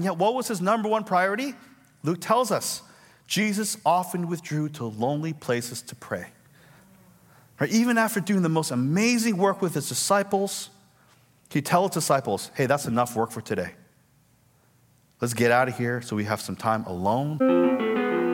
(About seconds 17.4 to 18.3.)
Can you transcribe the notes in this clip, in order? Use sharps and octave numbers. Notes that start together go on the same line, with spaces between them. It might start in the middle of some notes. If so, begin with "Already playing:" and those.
Already playing: C4
F3
B2
A3
G#3 B3
F3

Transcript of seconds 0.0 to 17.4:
yet, what was his number one priority? Luke tells us Jesus often withdrew to lonely places to pray. Right? Even after doing the most amazing work with his disciples, he tells his disciples, hey, that's enough work for today. Let's get out of here so we have some time alone